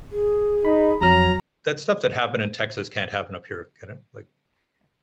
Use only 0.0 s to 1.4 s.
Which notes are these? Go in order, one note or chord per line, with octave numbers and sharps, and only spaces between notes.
G#4
D#4 B5
F2 F#3 F#4 C#5 A#5 F6